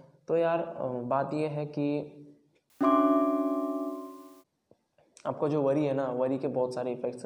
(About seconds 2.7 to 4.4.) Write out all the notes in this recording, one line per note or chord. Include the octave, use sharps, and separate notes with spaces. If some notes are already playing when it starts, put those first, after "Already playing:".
C#4 D4 F#4 E5 C6 D6